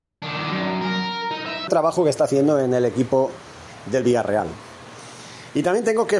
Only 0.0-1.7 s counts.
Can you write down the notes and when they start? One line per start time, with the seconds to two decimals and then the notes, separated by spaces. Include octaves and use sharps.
0.22 D#3 D4
0.51 F#2
0.81 A#4
1.31 D#4
1.46 E5